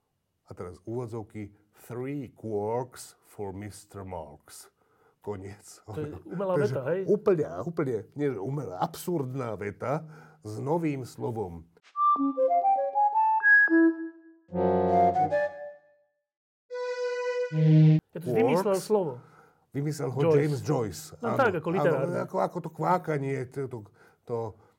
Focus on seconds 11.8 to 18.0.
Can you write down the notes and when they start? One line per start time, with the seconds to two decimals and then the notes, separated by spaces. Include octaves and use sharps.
11.96 D6
12.18 C#4
12.37 C5
12.49 F5
12.63 G5
12.77 C#5
12.94 G#5
13.14 A5
13.42 G#6
13.69 E4
14.51 F#2 F3 F#3
14.89 F5
15.14 G2 D#3 F#5
15.31 D5 G#5
16.69 B4
17.50 D#3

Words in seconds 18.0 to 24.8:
Ja to vymyslel slovo. Vymyslel ho Joyce. James Joyce. No áno, tak, ako literárne. Ako, ako to kvákanie, to, to, to